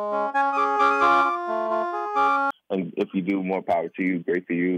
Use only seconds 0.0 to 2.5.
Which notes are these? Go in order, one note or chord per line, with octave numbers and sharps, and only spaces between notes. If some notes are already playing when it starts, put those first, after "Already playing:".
Already playing: G#3
C#4
C#4 G#5
D#6
G#4 D6
C#4 D6
D#6
F4 D6
F4
A3
F4
G#4
C#4 D6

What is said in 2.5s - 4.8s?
And if you do, more power to you, great for you.